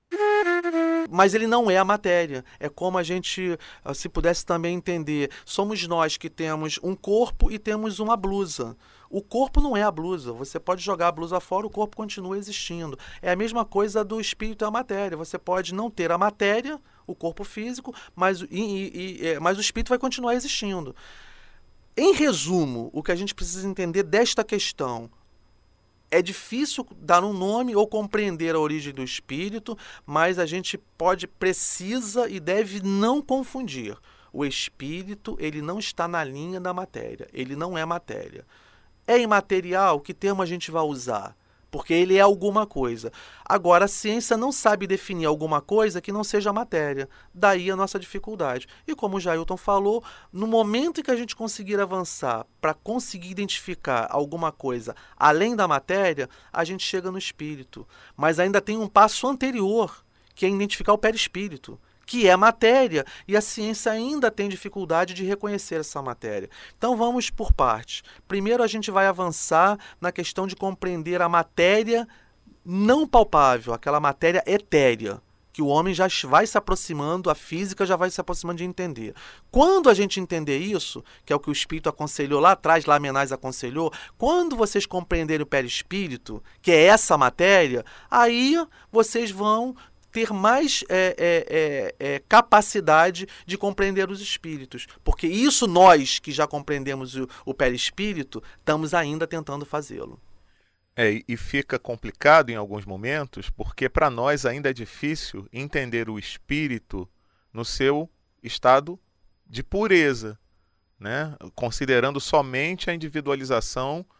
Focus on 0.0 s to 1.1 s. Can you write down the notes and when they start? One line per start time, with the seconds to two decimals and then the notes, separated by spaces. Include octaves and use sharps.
0.12 F4
0.18 G#4
0.44 F4
0.63 F4
0.72 E4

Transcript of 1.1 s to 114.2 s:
Mas ele não é a matéria. É como a gente, ah, se pudesse também entender, somos nós que temos um corpo e temos uma blusa. O corpo não é a blusa. Você pode jogar a blusa fora, o corpo continua existindo. É a mesma coisa do espírito e a matéria. Você pode não ter a matéria, o corpo físico, mas, e, e, e, é, mas o espírito vai continuar existindo. Em resumo, o que a gente precisa entender desta questão é difícil dar um nome ou compreender a origem do espírito, mas a gente pode, precisa e deve não confundir. O espírito, ele não está na linha da matéria, ele não é matéria. É imaterial? Que termo a gente vai usar? Porque ele é alguma coisa. Agora, a ciência não sabe definir alguma coisa que não seja matéria. Daí a nossa dificuldade. E como o Jailton falou, no momento em que a gente conseguir avançar para conseguir identificar alguma coisa além da matéria, a gente chega no espírito. Mas ainda tem um passo anterior, que é identificar o perispírito que é matéria, e a ciência ainda tem dificuldade de reconhecer essa matéria. Então vamos por partes. Primeiro a gente vai avançar na questão de compreender a matéria não palpável, aquela matéria etérea que o homem já vai se aproximando, a física já vai se aproximando de entender. Quando a gente entender isso, que é o que o Espírito aconselhou lá atrás, lá Menais aconselhou, quando vocês compreenderem o perispírito, que é essa matéria, aí vocês vão ter mais é, é, é, é, capacidade de compreender os espíritos. Porque isso nós, que já compreendemos o, o perispírito, estamos ainda tentando fazê-lo. É, e fica complicado em alguns momentos, porque para nós ainda é difícil entender o espírito no seu estado de pureza, né? considerando somente a individualização